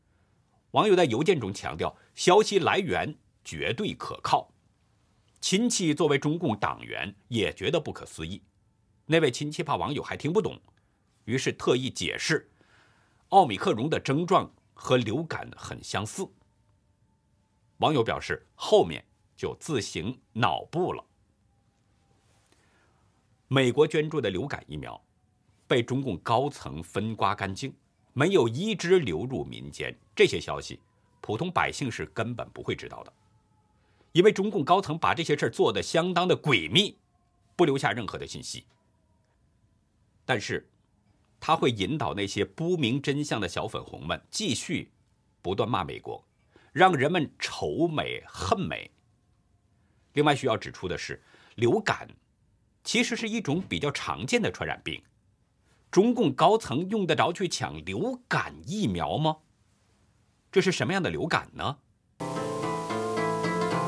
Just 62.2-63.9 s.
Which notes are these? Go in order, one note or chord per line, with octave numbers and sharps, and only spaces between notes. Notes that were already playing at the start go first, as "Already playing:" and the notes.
Already playing: E2 C3 E3 D4
A2 C4
E3 B3
A2 F4
E3 E4
F2 E4
F4
C3 E3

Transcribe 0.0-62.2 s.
网友在邮件中强调，消息来源绝对可靠。亲戚作为中共党员也觉得不可思议。那位亲戚怕网友还听不懂，于是特意解释，奥米克戎的症状和流感很相似。网友表示，后面就自行脑补了。美国捐助的流感疫苗被中共高层分刮干净，没有一支流入民间。这些消息，普通百姓是根本不会知道的，因为中共高层把这些事儿做得相当的诡秘，不留下任何的信息。但是，他会引导那些不明真相的小粉红们继续不断骂美国，让人们仇美恨美。另外需要指出的是，流感。其实是一种比较常见的传染病，中共高层用得着去抢流感疫苗吗？这是什么样的流感呢？